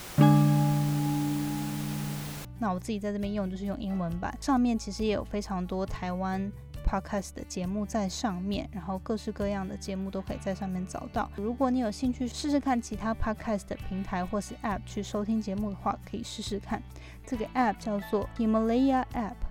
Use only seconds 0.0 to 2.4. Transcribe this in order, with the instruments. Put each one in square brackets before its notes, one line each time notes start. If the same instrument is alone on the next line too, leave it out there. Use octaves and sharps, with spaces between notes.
[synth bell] D3 G#3 D4 G#5